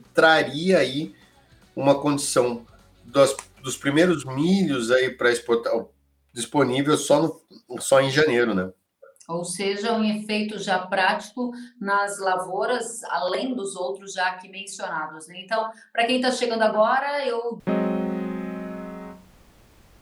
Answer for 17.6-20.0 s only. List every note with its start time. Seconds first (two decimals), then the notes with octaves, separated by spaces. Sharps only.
17.67 F#3 G#3 C4 D#5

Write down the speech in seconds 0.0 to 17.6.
traria aí uma condição dos, dos primeiros milhos aí para exportar disponível só, no, só em janeiro, né? Ou seja, um efeito já prático nas lavouras, além dos outros já aqui mencionados. Né? Então, para quem está chegando agora, eu